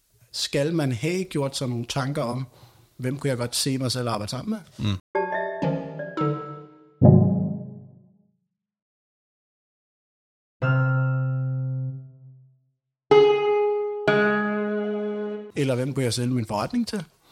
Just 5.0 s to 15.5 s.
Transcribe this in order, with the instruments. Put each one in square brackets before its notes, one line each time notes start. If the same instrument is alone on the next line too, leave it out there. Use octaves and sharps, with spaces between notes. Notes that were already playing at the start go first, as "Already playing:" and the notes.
[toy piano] G4 D5 A5
D#5 E5
[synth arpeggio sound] D#3 F3 C#4
[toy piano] D5
[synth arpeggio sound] D3 D#4 [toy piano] E6
[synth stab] G#2 C3 D#3 F3 F#3 G#3
[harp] C3 E6 F6
[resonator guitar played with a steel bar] G#4
G#3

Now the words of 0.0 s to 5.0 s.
skal man have gjort sig nogle tanker om, hvem kunne jeg godt se mig selv arbejde sammen med, mm.